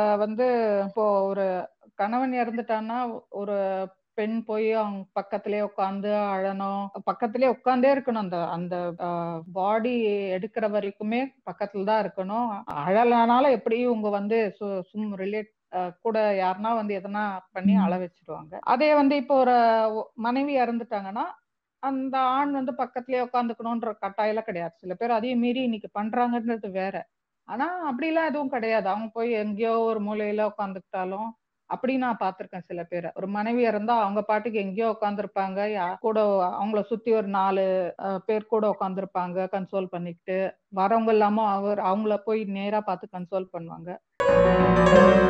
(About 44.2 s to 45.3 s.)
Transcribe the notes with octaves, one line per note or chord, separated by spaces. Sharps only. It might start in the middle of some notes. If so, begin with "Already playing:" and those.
Already playing: B4 C#5
A#1
F#3
A#1
F#3 D5
C#5
C2 C5 D5
F#3